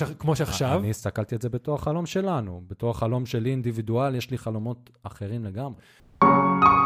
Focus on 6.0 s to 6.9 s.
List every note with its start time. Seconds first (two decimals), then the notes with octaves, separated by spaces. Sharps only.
6.22 C#3 F#3 C#6
6.62 D#6
6.66 C#6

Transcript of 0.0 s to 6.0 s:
כמו שעכשיו... אני הסתכלתי על זה בתור החלום שלנו. בתור החלום שלי אינדיבידואל, יש לי חלומות אחרים לגמרי.